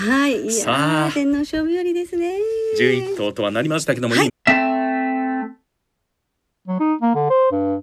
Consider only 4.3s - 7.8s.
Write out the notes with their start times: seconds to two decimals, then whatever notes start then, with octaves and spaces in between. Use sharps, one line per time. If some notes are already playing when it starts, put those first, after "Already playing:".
4.47 A3 C4 E5
6.68 F#3
6.80 D#4
7.01 A#3
7.15 D3
7.30 C5
7.52 G2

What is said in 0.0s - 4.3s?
はい。いやさあ。ー天皇勝負よりですね。11頭とはなりましたけども、はいい、い。